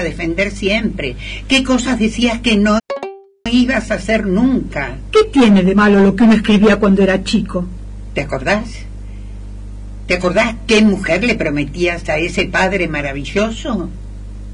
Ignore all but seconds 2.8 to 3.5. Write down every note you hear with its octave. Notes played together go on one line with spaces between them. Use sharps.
C#5
C#4
G4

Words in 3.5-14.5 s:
ibas a hacer nunca? ¿Qué tiene de malo lo que uno escribía cuando era chico? ¿Te acordás? ¿Te acordás qué mujer le prometías a ese padre maravilloso?